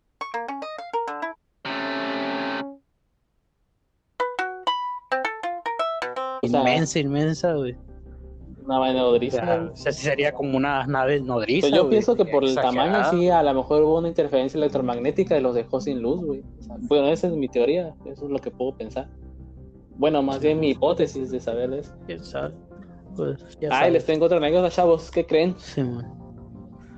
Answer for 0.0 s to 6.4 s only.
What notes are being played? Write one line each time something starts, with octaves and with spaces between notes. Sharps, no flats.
C#6
A#3
C#4
D#5
F5
A#4
D3
E4
C3 A3 C#4
B4
F#4
B5
C4
A4
F4
A#4
E5
B2
C4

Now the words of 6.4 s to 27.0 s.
o sea, inmensa, inmensa, güey. Una vaina O nodriza. sea, o sea, sí sería como una nave nodriza. Pues yo güey. pienso que por el Exagerado. tamaño, sí, a lo mejor hubo una interferencia electromagnética y los dejó sin luz, güey. O sea, bueno, esa es mi teoría, eso es lo que puedo pensar. Bueno, más bien mi hipótesis de saber eso. Pues, ya Ay, sabes. les tengo otra anécdota, chavos. ¿Qué creen? Sí, man.